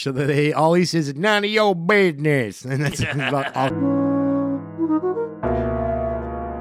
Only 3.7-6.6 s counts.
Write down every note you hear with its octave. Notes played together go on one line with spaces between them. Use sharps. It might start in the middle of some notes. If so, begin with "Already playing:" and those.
Already playing: G#2 E3 B3
C#4
E4
D#4
F#4
A#4
C#2 B2 A#3 E5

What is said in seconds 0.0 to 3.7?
so that they all he says is none of your business, and that's about all